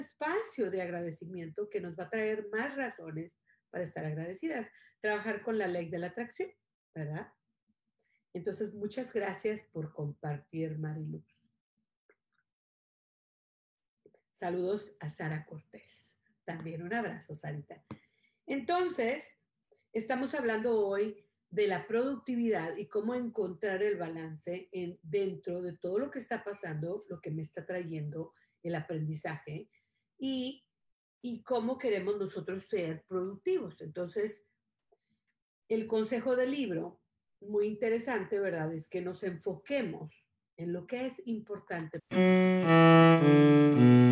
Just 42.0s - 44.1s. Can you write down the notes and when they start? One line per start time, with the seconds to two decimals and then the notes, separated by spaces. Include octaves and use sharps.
42.12 F#3
42.67 E3
43.22 D3
43.77 B2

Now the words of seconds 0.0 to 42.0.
espacio de agradecimiento que nos va a traer más razones para estar agradecidas. Trabajar con la ley de la atracción, ¿verdad? Entonces, muchas gracias por compartir, Mariluz. Saludos a Sara Cortés. También un abrazo, Sarita. Entonces, estamos hablando hoy de la productividad y cómo encontrar el balance en, dentro de todo lo que está pasando, lo que me está trayendo el aprendizaje y, cómo queremos nosotros ser productivos. Entonces, el consejo del libro, muy interesante, ¿verdad? Es que nos enfoquemos en lo que es importante